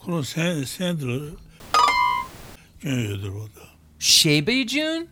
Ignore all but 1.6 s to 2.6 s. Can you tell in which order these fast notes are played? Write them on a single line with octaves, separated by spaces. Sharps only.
D#6 B5 D6 C6